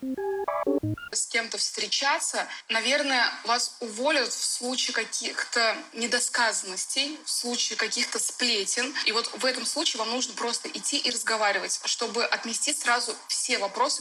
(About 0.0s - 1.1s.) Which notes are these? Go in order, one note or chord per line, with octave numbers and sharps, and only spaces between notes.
C4
G4 G#5
D5 E5 G#5 B5 C#6 D6
C#4 D4 G4 A4 C#5
A2 D#4
F6